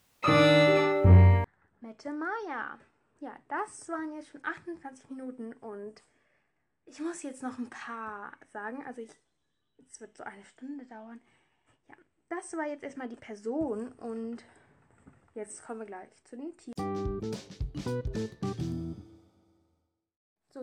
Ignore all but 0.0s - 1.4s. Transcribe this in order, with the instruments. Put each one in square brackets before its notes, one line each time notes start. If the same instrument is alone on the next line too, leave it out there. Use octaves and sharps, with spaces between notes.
[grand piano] D#3 D#6 [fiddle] D4 E6
[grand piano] G4
[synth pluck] F#2 [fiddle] A#3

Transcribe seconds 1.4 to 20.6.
Mette Maya ja, das waren jetzt schon 28 Minuten und ich muss jetzt noch ein paar sagen. Also ich, es wird so eine Stunde dauern. Ja, das war jetzt erstmal die Person und jetzt kommen wir gleich zu den Tieren. So,